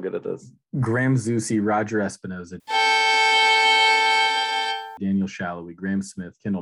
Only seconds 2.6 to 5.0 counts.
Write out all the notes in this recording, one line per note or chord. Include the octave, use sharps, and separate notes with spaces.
A4 G5